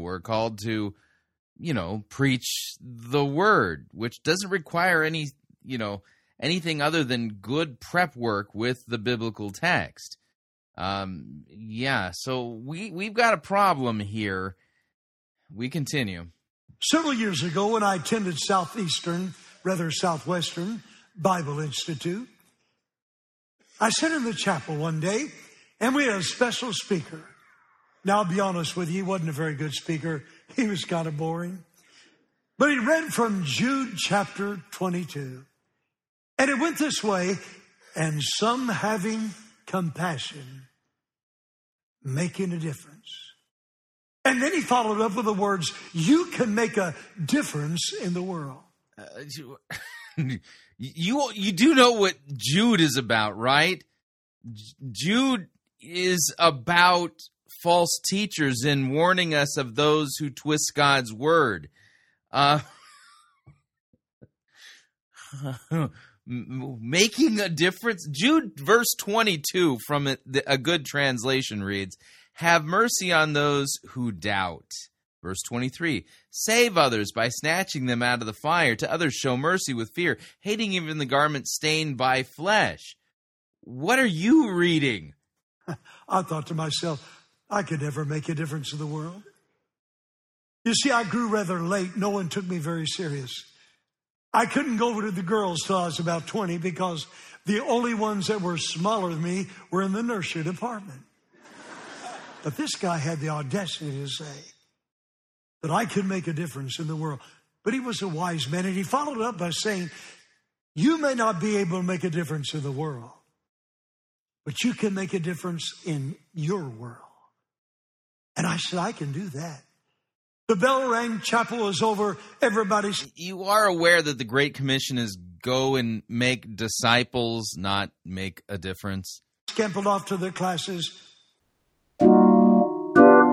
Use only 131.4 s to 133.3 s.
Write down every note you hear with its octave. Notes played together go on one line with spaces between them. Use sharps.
G3 A#3 D#4 F4 F#4
B3 D4 F4 G4 B4